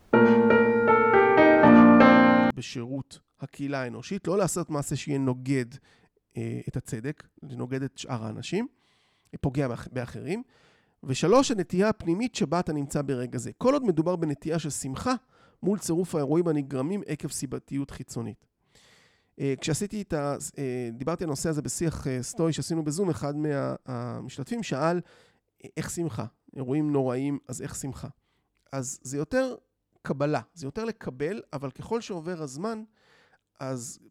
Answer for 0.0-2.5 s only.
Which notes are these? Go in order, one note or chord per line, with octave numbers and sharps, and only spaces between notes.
A#2 A3 A#4
A#4
A4
G4
D#4
A#2 F3 A#3 D4
C4